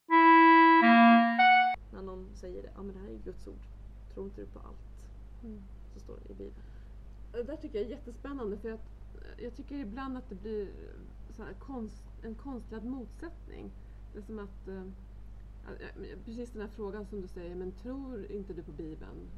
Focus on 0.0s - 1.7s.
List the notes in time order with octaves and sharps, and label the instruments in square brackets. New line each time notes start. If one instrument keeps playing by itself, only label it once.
[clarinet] E4
A#3
F#5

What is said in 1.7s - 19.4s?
När någon säger det, ja men det här är Guds ord. Tror inte du på allt så står det i Bibeln? Det där tycker jag är jättespännande för att eh, jag tycker ibland att det blir här konst, en konstlad motsättning. Det är som att, eh, eh, precis den här frågan som du säger, men tror inte du på Bibeln?